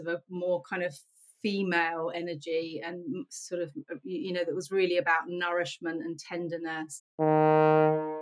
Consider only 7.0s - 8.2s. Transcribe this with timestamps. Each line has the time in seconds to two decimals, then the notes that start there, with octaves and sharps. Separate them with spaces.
7.21 D#3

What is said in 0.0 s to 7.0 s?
of a more kind of female energy and sort of you know that was really about nourishment and tenderness